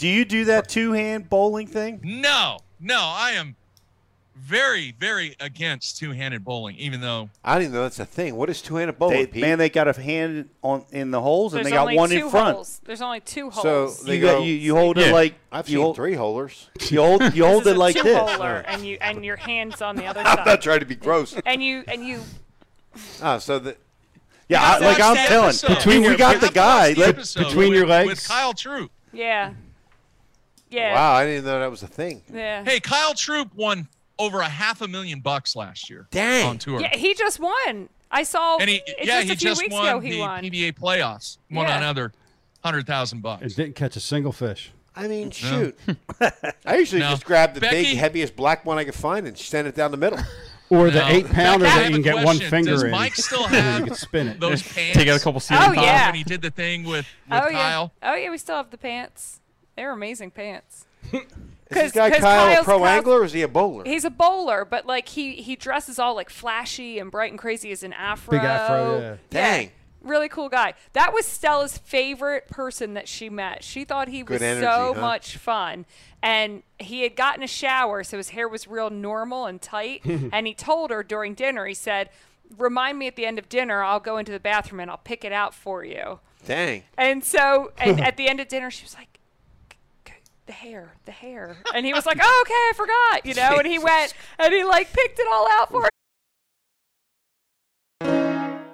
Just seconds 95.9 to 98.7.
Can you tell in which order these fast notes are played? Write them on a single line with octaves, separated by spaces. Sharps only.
E3 C#4 D#4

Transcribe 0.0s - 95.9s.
do you do that two-hand bowling thing? No, no, I am very, very against two-handed bowling, even though I didn't even know that's a thing. What is two-handed bowling, They, Pete? man, they got a hand on in the holes, and There's they got only one two in front. holes. There's only two So holes. they You got go- you, you hold Yeah. it like I've you seen hold, three holers. You hold you hold This it is like a this. two-holer, and you and your hands on the other I'm side. not trying to be gross. and you and you Ah, so the Yeah, I, like I'm telling. episode. Between we got the guy. watch the Let, episode between your legs. with Kyle Troup. yeah yeah wow, I didn't know that was a thing. yeah. Hey, Kyle Troup won over a half a million bucks last year Dang. on tour. Yeah, he just won. I saw. and he, it yeah, just he a few just weeks won ago. the won. PBA playoffs. Won Yeah. another hundred thousand bucks. and didn't catch a single fish. I mean, shoot. I usually No. just grab the Becky- big, heaviest black one I can find and send it down the middle. Or the Now, eight pounder Becky, that you can a get one question. finger Does in. Mike still have you can spin it. those pants? Take out a couple ceiling Oh, tiles. yeah. When he did the thing with, with oh yeah. Oh yeah. We still have the pants. They're amazing pants. Is 'Cause- this guy Kyle a pro Kyle's- angler or is he a bowler? He's a bowler, but like he he dresses all like flashy and bright and crazy as an afro. Big afro, yeah. Dang. Really cool guy. That was Stella's favorite person that she met. She thought he was energy, so huh? much fun. And he had gotten a shower, so his hair was real normal and tight. and he told her during dinner, he said, Remind me at the end of dinner, I'll go into the bathroom and I'll pick it out for you. Dang. And so, and at the end of dinner, she was like, "K- the hair, the hair. And he was like, oh, okay, I forgot, you know, and he went and he like picked it all out for her.